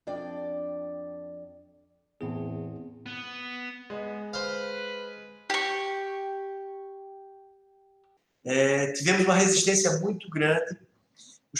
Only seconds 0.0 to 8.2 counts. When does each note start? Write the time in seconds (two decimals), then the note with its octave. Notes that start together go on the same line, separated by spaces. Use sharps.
0.07 F2 D4 D5 G5
2.21 E2 A2 C4 G#4
3.06 B3
3.90 G#3 B3
4.33 B4 C5 F5
5.50 G4 C#6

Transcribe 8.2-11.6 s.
é, tivemos uma resistência muito grande. Os